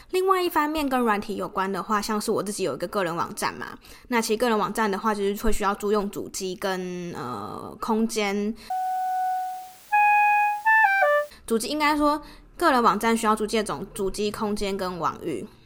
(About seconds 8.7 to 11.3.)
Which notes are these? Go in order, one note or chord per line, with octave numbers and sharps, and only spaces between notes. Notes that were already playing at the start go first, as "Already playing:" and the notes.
Already playing: F#5
G#5
A5
G5
D5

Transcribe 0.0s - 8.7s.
另外一方面跟软体有关的话，像是我自己有一个个人网站嘛，那其实个人网站的话，就是会需要租用主机跟呃空间。